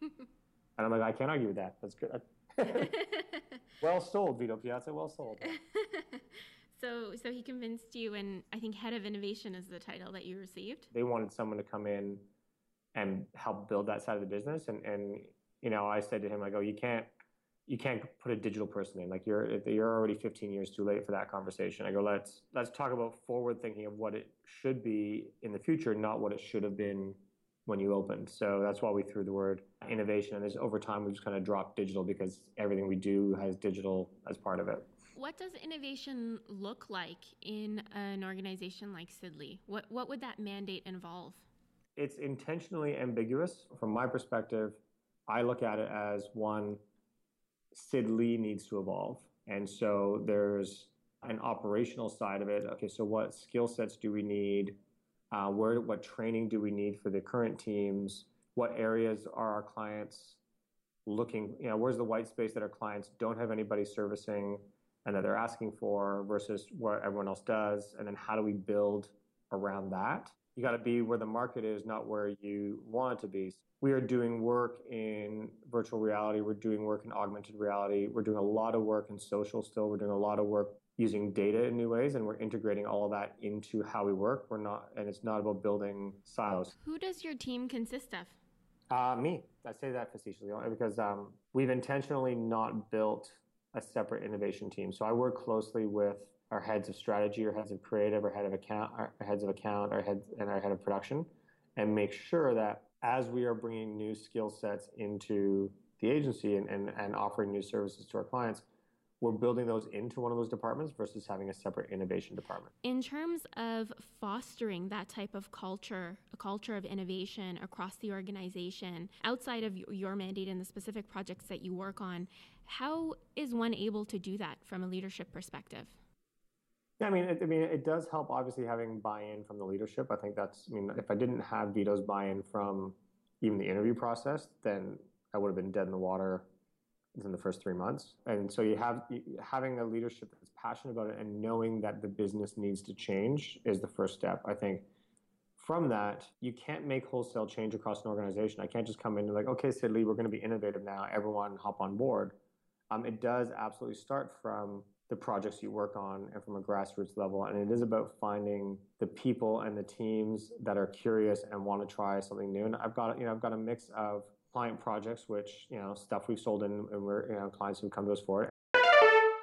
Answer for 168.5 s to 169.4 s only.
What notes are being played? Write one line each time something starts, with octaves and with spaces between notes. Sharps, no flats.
B4
F5
D5
A4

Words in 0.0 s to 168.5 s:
and I'm like, I can't argue with that. That's good. well sold, Vito Piazza. Well sold. so, so he convinced you, and I think head of innovation is the title that you received. They wanted someone to come in and help build that side of the business. And, and you know, I said to him, I go, oh, you can't you can't put a digital person in. Like you're you're already 15 years too late for that conversation. I go, let's let's talk about forward thinking of what it should be in the future, not what it should have been when you opened. So that's why we threw the word innovation. And this over time we just kind of dropped digital because everything we do has digital as part of it. What does innovation look like in an organization like Sid Lee? What what would that mandate involve? It's intentionally ambiguous. From my perspective, I look at it as one Sid Lee needs to evolve. And so there's an operational side of it. Okay, so what skill sets do we need? Uh, where, what training do we need for the current teams? What areas are our clients looking? You know, where's the white space that our clients don't have anybody servicing and that they're asking for versus what everyone else does? And then how do we build around that? You got to be where the market is, not where you want it to be. We are doing work in virtual reality. We're doing work in augmented reality. We're doing a lot of work in social still. We're doing a lot of work using data in new ways and we're integrating all of that into how we work. We're not, and it's not about building silos. Who does your team consist of? Uh, me. I say that facetiously because um, we've intentionally not built a separate innovation team. So I work closely with our heads of strategy, our heads of creative, our head of account, our heads of account, our head and our head of production, and make sure that as we are bringing new skill sets into the agency and, and, and offering new services to our clients, we're building those into one of those departments versus having a separate innovation department. In terms of fostering that type of culture, a culture of innovation across the organization, outside of your mandate and the specific projects that you work on, how is one able to do that from a leadership perspective? Yeah, I mean, it, I mean, it does help. Obviously, having buy-in from the leadership. I think that's. I mean, if I didn't have Vito's buy-in from even the interview process, then I would have been dead in the water within the first three months. And so you have having a leadership that's passionate about it and knowing that the business needs to change is the first step. I think from that, you can't make wholesale change across an organization. I can't just come in and like, okay, Sid Lee, we're going to be innovative now. Everyone hop on board. Um, it does absolutely start from the projects you work on and from a grassroots level. And it is about finding the people and the teams that are curious and want to try something new. And I've got, you know, I've got a mix of client projects, which you know stuff we've sold in, and we're you know clients who come to us for it.